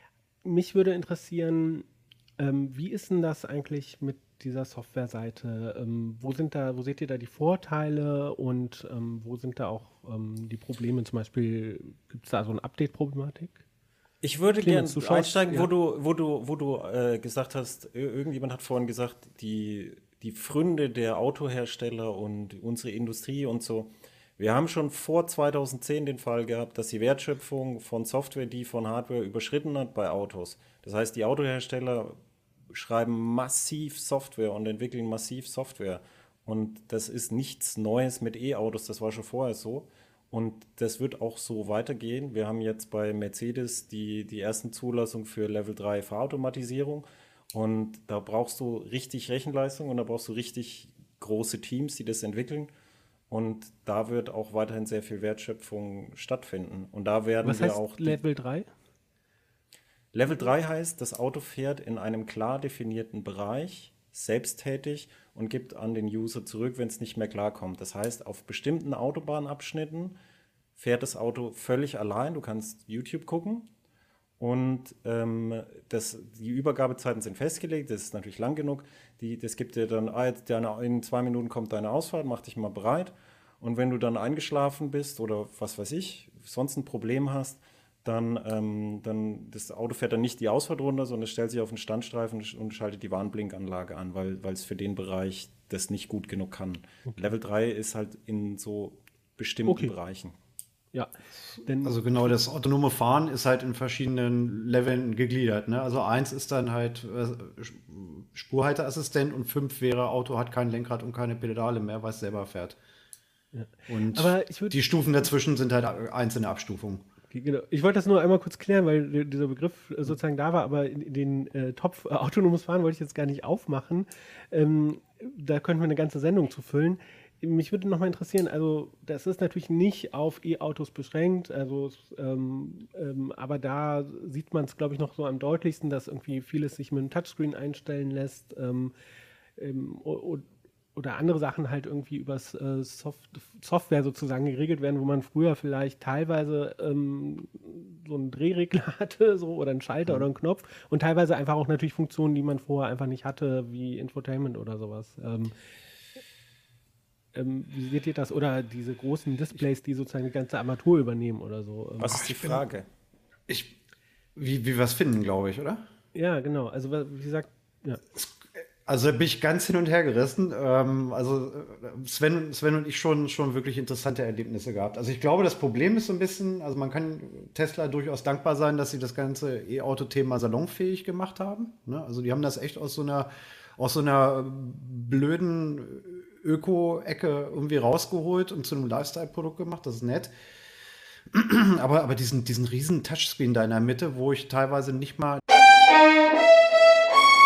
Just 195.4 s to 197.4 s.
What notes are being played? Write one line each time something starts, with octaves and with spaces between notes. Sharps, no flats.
G5
D#4
E5
E5
C#6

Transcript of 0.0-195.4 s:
mich würde interessieren, ähm, wie ist denn das eigentlich mit dieser Softwareseite? Ähm, wo sind da, wo seht ihr da die Vorteile und ähm, wo sind da auch ähm, die Probleme? Zum Beispiel gibt es da so eine Update-Problematik? Ich würde gerne einsteigen, ja. wo du, wo du, wo du äh, gesagt hast, irgendjemand hat vorhin gesagt, die, die Fründe der Autohersteller und unsere Industrie und so. Wir haben schon vor 2010 den Fall gehabt, dass die Wertschöpfung von Software, die von Hardware überschritten hat bei Autos. Das heißt, die Autohersteller schreiben massiv Software und entwickeln massiv Software. Und das ist nichts Neues mit E-Autos, das war schon vorher so. Und das wird auch so weitergehen. Wir haben jetzt bei Mercedes die, die ersten Zulassungen für Level 3 Fahrautomatisierung. Und da brauchst du richtig Rechenleistung und da brauchst du richtig große Teams, die das entwickeln. Und da wird auch weiterhin sehr viel Wertschöpfung stattfinden. Und da werden Was wir heißt auch. Level 3? Level 3 heißt, das Auto fährt in einem klar definierten Bereich selbsttätig und gibt an den User zurück, wenn es nicht mehr klarkommt. Das heißt, auf bestimmten Autobahnabschnitten fährt das Auto völlig allein. Du kannst YouTube gucken und ähm, das, die Übergabezeiten sind festgelegt. Das ist natürlich lang genug. Die, das gibt dir dann, ah, deine, in zwei Minuten kommt deine Ausfahrt, mach dich mal bereit. Und wenn du dann eingeschlafen bist oder was weiß ich, sonst ein Problem hast, dann, ähm, dann das Auto fährt dann nicht die Ausfahrt runter, sondern es stellt sich auf den Standstreifen und schaltet die Warnblinkanlage an, weil es für den Bereich das nicht gut genug kann. Okay. Level 3 ist halt in so bestimmten okay. Bereichen. Ja, denn also genau, das autonome Fahren ist halt in verschiedenen Leveln gegliedert. Ne? Also eins ist dann halt äh, Spurhalteassistent und fünf wäre Auto hat kein Lenkrad und keine Pedale mehr, weil es selber fährt. Ja. Und die Stufen dazwischen sind halt einzelne Abstufungen. Genau. Ich wollte das nur einmal kurz klären, weil dieser Begriff äh, sozusagen da war, aber den äh, Topf äh, autonomes Fahren wollte ich jetzt gar nicht aufmachen. Ähm, da könnten wir eine ganze Sendung zu füllen. Mich würde noch mal interessieren, also das ist natürlich nicht auf E-Autos beschränkt, also ähm, ähm, aber da sieht man es, glaube ich, noch so am deutlichsten, dass irgendwie vieles sich mit einem Touchscreen einstellen lässt. Ähm, ähm oder andere Sachen halt irgendwie übers äh, Soft Software sozusagen geregelt werden, wo man früher vielleicht teilweise ähm, so einen Drehregler hatte, so oder einen Schalter mhm. oder einen Knopf und teilweise einfach auch natürlich Funktionen, die man vorher einfach nicht hatte, wie Infotainment oder sowas. Ähm, ähm, wie seht ihr das? Oder diese großen Displays, die sozusagen die ganze Armatur übernehmen oder so? Ähm, was ist die Frage? Ich, wie, wie wir es finden, glaube ich, oder? Ja, genau. Also, wie gesagt, ja. Also bin ich ganz hin und her gerissen. Ähm, also äh, Sven, Sven und ich schon, schon wirklich interessante Erlebnisse gehabt. Also ich glaube, das Problem ist so ein bisschen, also man kann Tesla durchaus dankbar sein, dass sie das ganze E-Auto-Thema salonfähig gemacht haben. Ne? Also die haben das echt aus so einer, aus so einer blöden Öko-Ecke irgendwie rausgeholt und zu einem Lifestyle-Produkt gemacht. Das ist nett. aber, aber diesen, diesen riesen Touchscreen da in der Mitte, wo ich teilweise nicht mal,